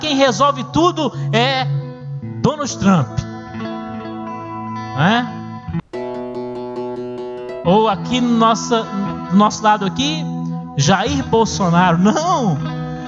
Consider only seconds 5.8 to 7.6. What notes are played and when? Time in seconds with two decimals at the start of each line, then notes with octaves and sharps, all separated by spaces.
5.93 B2 E5
6.14 B3
6.35 B2
6.55 B2
6.76 B2
6.96 B2
7.18 B2
7.37 B3
7.49 E5